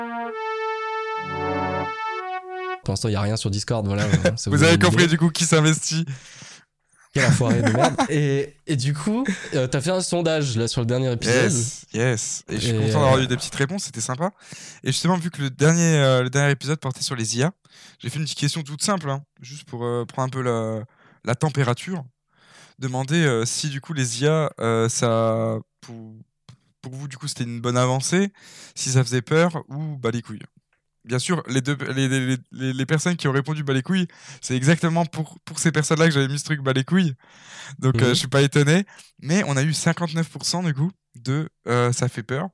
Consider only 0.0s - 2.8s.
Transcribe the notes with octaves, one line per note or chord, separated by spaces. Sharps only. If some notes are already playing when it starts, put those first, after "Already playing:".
Already playing: A#3
A4
F#2 D3 F#3
F#4
F#4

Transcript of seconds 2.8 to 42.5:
Pour l'instant, il y a rien sur Discord. Voilà. euh, ça Vous avez compris du coup qui s'investit. Quelle de merde. Et, et du coup, euh, t'as fait un sondage là sur le dernier épisode. Yes, yes. Et je suis Et, content d'avoir eu des petites réponses, c'était sympa. Et justement, vu que le dernier, euh, le dernier épisode portait sur les IA, j'ai fait une petite question toute simple, hein, juste pour prendre un peu la, la température. Demander euh, si du coup les IA, euh, ça, pour, pour vous, du coup, c'était une bonne avancée, si ça faisait peur ou bah les couilles. Bien sûr, les, deux, les, les, les, les personnes qui ont répondu bah les couilles, c'est exactement pour, pour ces personnes-là que j'avais mis ce truc bah les couilles. Donc Mhm. euh, je suis pas étonné. Mais on a eu 59% du coup de euh, ça fait peur.